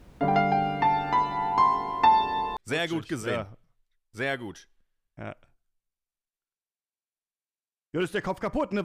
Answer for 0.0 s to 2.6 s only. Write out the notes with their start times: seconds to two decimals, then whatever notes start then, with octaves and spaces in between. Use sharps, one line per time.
0.21 D3 G3 F5
0.28 G5
0.36 F5
0.52 G5
0.82 A5
1.13 B5
1.58 C6
2.03 A5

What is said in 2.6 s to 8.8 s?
Sehr gut gesehen. Ja. Sehr gut. Ja. Ja, ist der Kopf kaputt, ne?